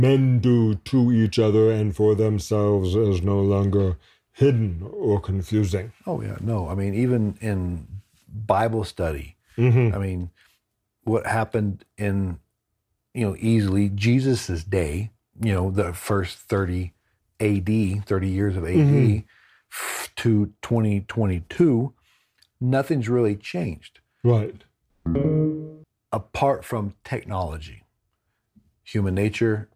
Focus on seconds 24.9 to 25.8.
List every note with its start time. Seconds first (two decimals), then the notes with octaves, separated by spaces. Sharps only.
25.06 E2
25.15 C#3
25.24 D#3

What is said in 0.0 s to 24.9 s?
men do to each other and for themselves is no longer hidden or confusing. Oh yeah, no. I mean, even in Bible study, Mhm. I mean, what happened in you know easily Jesus's day, you know, the first thirty A.D., thirty years of A.D. Mhm. to twenty twenty two, nothing's really changed Right.